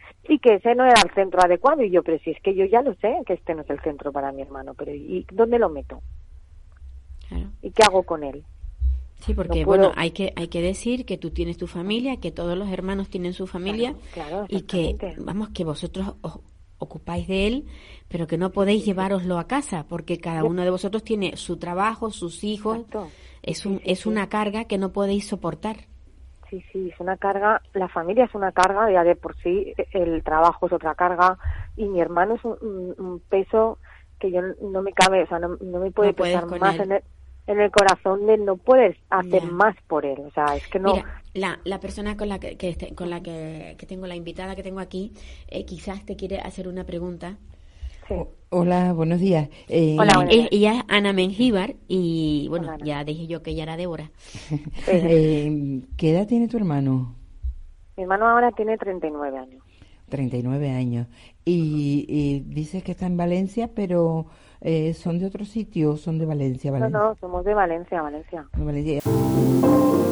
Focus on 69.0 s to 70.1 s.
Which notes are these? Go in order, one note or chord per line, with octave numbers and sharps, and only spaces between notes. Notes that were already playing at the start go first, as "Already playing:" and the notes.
C2 A4
C3 F3 A3
G2 C5
F3 A#3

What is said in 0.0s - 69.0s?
y que ese no era el centro adecuado. Y yo, pero si es que yo ya lo sé, que este no es el centro para mi hermano, pero ¿y dónde lo meto? ¿Y qué hago con él? Sí, porque bueno, hay que hay que decir que tú tienes tu familia, que todos los hermanos tienen su familia y que vamos que vosotros os ocupáis de él, pero que no podéis llevároslo a casa porque cada uno de vosotros tiene su trabajo, sus hijos. Es un es una carga que no podéis soportar. Sí, sí, es una carga, la familia es una carga, ya de por sí el trabajo es otra carga y mi hermano es un, peso que yo no me cabe, o sea, no, me puede pesar más en el, en el, corazón de no poder hacer más por él, o sea, es que no... Mira, la, la persona con la que, que con la que, que, tengo, la invitada que tengo aquí, eh, quizás te quiere hacer una pregunta Hola, buenos días. Eh, Hola, ella es Ana Mengíbar y bueno, ya dije yo que ella era Débora. eh, ¿Qué edad tiene tu hermano? Mi hermano ahora tiene 39 años. 39 años. Y, y dices que está en Valencia, pero eh, ¿son de otro sitio son de Valencia, Valencia? No, no, somos de Valencia, Valencia. Valencia.